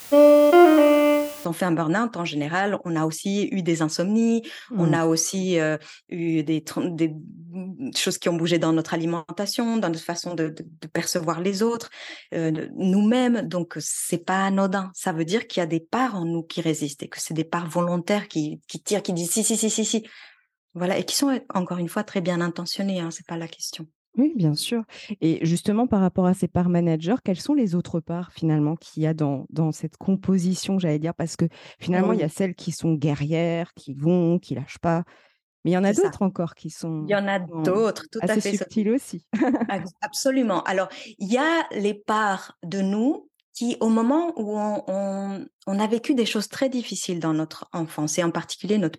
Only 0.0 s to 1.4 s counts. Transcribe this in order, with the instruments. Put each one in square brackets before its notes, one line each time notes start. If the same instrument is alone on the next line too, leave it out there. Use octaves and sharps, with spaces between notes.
[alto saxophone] D4
F4
D#4
D4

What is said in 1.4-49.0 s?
on fait un burn-out, en général, on a aussi eu des insomnies, on mmh. a aussi euh, eu des, des, choses qui ont bougé dans notre alimentation, dans notre façon de, de, de percevoir les autres, euh, nous-mêmes. Donc, c'est pas anodin. Ça veut dire qu'il y a des parts en nous qui résistent et que c'est des parts volontaires qui, qui tirent, qui disent si, si, si, si, si. Voilà, et qui sont encore une fois très bien intentionnées. Hein, c'est pas la question. Oui, bien sûr. Et justement, par rapport à ces parts managers, quelles sont les autres parts finalement qu'il y a dans, dans cette composition, j'allais dire, parce que finalement, il y a celles qui sont guerrières, qui vont, qui lâchent pas. Mais il y en a d'autres encore qui sont. Il y en a d'autres, tout à fait. subtiles aussi. Absolument. Alors, il y a les parts de nous qui, au moment où on, on, on a vécu des choses très difficiles dans notre enfance, et en particulier notre